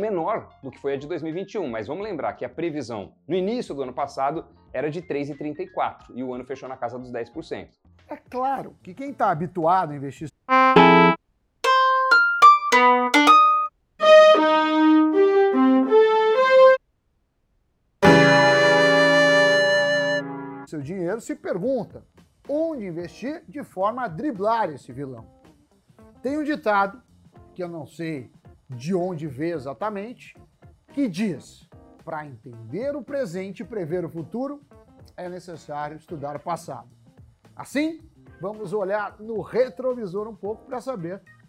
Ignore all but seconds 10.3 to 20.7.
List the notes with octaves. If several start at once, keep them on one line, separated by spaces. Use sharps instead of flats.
C4
F2 E4 G#4 A4
C5
F6
D6
B3
D4
D#6
D#5
D#4
G4
C4
A4
C5
C#3 E3 G3 D5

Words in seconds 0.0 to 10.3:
menor do que foi a de 2021, mas vamos lembrar que a previsão no início do ano passado era de 3,34 e o ano fechou na casa dos 10%. É claro que quem está habituado a investir